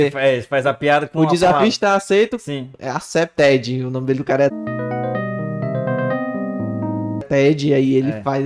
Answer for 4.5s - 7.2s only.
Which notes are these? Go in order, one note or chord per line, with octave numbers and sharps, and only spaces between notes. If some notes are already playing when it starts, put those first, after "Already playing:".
Already playing: A3 D#4 D#5
B2 D#5
B4
B2 F#5
C5
G3 D#5
D#3
C3 E5
C5
B3 C5
C5
C4 D#5
G3
A2
D#4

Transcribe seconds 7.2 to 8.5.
Ted. E aí ele É. faz